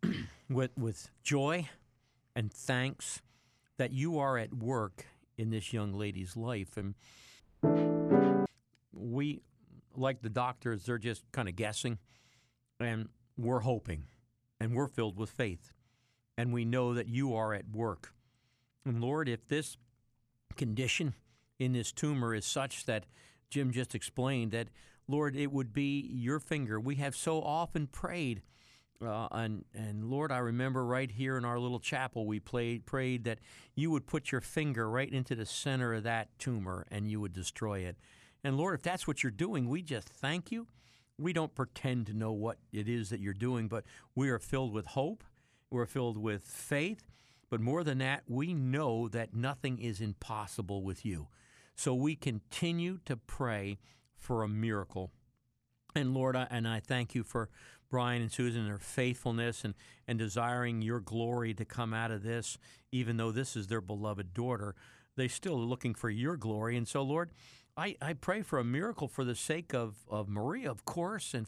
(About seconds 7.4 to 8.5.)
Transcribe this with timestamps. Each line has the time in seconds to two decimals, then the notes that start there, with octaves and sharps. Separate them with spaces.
7.63 E3 A3 D4
8.09 C#3 G3 B3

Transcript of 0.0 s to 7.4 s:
with, with joy and thanks that you are at work in this young lady's life. And